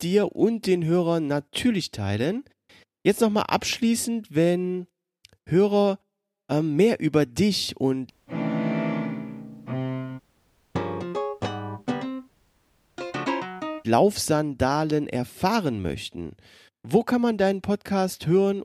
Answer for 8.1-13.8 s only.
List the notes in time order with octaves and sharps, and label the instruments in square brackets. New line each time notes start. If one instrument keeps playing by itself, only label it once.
[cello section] C3 D#3 E3 A3 C#4 D4
C3
[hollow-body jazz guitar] G2 C#3 F3 A#3 C#4
F3
G#4 C#5
G#2 G3 A#4 F#5
D3 G3 A#3 B3
C4
[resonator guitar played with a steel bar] F4 C5
C#3 F3 A3 D4 F#4
C#4 E4 F4 C5 C#5 A#5
F#3
D#4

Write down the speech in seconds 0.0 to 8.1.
dir und den Hörern natürlich teilen. Jetzt nochmal abschließend, wenn Hörer mehr über dich und